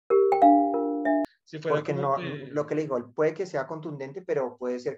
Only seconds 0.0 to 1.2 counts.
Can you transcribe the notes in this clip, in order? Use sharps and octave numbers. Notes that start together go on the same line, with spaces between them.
G4 A#4
G5
D4 F5
F4 A#4
D4 E5